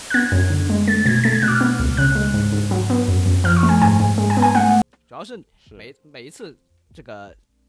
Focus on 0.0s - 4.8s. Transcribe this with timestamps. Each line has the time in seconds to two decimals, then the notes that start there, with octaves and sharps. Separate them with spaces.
0.10 F#6
0.14 B3 G#6
0.32 F#2
0.50 D3
0.70 G#3
0.88 A3 A6
1.06 B2 G#6
1.24 A3 A6
1.33 G#6
1.42 B2 F#6
1.48 D6
1.52 F6
1.61 B3
1.80 C#2
1.97 C#3 F#6
2.15 G#3
2.34 G#2
2.52 G#2
2.71 F#3
2.90 B3
3.08 F#2
3.26 F#2
3.44 F3 F6
3.56 C#6
3.63 A3
3.69 G#5
3.82 G#2 G#5
4.00 G#2
4.18 G#3
4.30 G#5
4.37 B3
4.42 G#5
4.55 A3 F#5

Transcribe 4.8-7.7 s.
主要是是每每一次这个